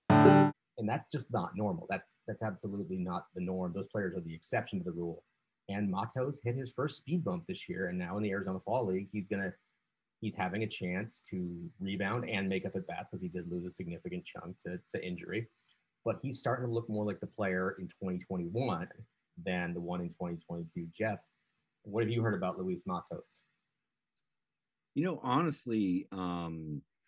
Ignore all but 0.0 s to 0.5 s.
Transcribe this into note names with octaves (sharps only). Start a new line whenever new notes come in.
A2 D3
D3 G3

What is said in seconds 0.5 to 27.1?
and that's just not normal. That's that's absolutely not the norm. Those players are the exception to the rule. And Matos hit his first speed bump this year, and now in the Arizona Fall League, he's gonna he's having a chance to rebound and make up at bats because he did lose a significant chunk to, to injury but he's starting to look more like the player in 2021 than the one in 2022. Jeff, what have you heard about Luis Matos? You know, honestly, um,